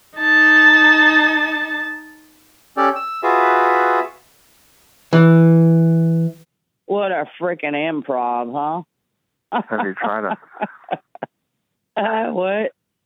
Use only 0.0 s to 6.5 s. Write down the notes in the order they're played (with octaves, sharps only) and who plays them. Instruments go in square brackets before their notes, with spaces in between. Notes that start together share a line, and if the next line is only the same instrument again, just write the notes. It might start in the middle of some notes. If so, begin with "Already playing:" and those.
[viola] D#4 A5
[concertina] C#4 G4 A4 D5
E6
F4 F#4 G#4 B4 E5
[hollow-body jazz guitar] E3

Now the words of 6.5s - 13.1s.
what a freaking improv, huh? Have you tried a Uh, what?